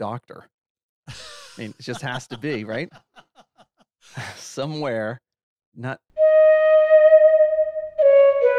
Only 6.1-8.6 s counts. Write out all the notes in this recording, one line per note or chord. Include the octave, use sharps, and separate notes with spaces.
D#5
D#5
C#5
B4